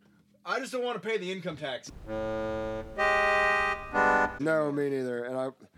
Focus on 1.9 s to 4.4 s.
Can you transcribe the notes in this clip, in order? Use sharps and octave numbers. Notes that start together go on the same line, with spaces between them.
A2
G#3 G4 D#5
G3 G#3 B3 D4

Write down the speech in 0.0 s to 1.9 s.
I just don't want to pay the income tax.